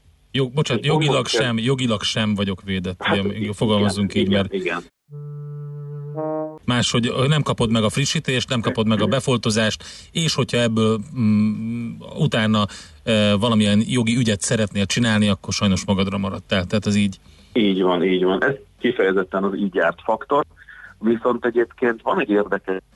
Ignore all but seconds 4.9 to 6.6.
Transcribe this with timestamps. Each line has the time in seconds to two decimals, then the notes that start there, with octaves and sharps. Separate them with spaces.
5.11 D3
6.16 D#3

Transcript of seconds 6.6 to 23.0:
máshogy nem kapod meg a frissítést, nem kapod meg a befoltozást, és hogyha ebből mm, utána e, valamilyen jogi ügyet szeretnél csinálni, akkor sajnos magadra maradtál, tehát az így. Így van, így van. Ez kifejezetten az így járt faktor, viszont egyébként van egy érdekes,